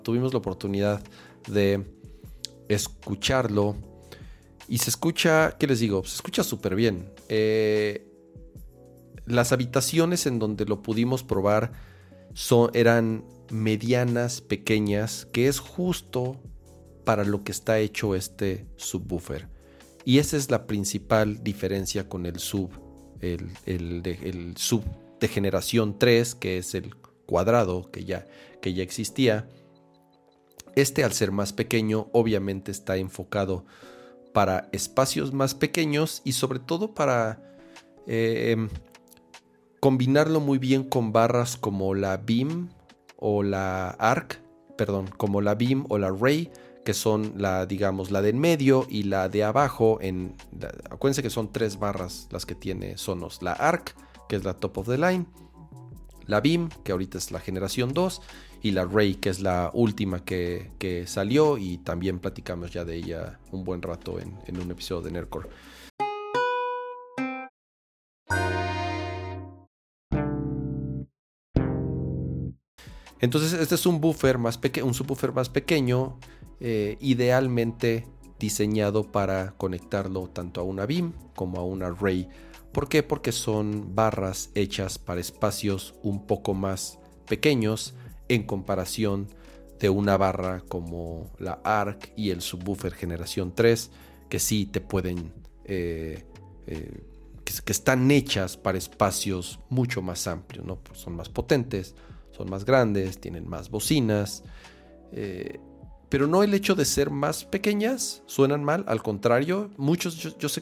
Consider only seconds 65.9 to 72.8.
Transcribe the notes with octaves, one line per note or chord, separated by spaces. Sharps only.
G#4
B4
C4
F#2 D#4 F4 A#5 F#6 G6
C2 D3 D4
C2 F2 C3 D#3